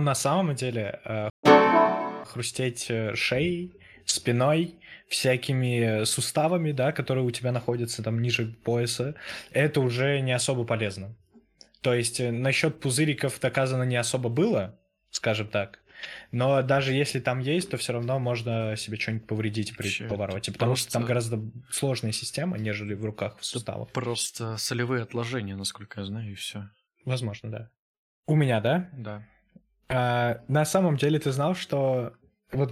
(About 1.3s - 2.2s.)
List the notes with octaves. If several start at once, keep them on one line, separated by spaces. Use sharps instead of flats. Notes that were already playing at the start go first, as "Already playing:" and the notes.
F#3 A3 C4 D4 F#4 A4
E4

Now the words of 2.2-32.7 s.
хрустеть э, шеей, спиной, всякими суставами, да, которые у тебя находятся там ниже пояса, это уже не особо полезно. То есть насчет пузыриков доказано не особо было, скажем так. Но даже если там есть, то все равно можно себе что-нибудь повредить при Вообще, повороте, потому что там просто- гораздо сложная система, нежели в руках в суставах. Просто солевые отложения, насколько я знаю, и все. Возможно, да. У меня, да? Да. А, на самом деле ты знал, что вот